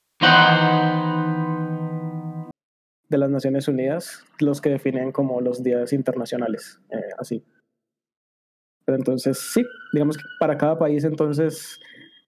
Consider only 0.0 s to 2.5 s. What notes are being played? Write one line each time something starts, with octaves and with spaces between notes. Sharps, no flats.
D#3 E3 B3 D#4 C5 F#5